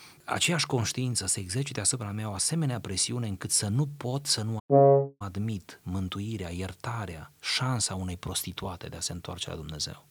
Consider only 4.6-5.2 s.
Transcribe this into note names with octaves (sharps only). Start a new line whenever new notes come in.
C#3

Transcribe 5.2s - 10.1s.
admit mântuirea, iertarea, șansa unei prostituate de a se întoarce la Dumnezeu.